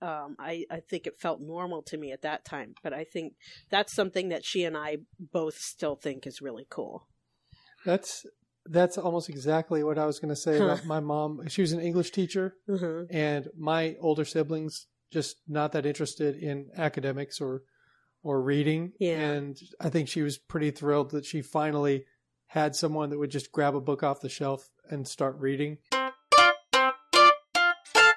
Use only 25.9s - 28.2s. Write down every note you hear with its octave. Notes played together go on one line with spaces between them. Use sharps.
C4
D5
F4
C4
F4 D5
F4
A4 F5 A5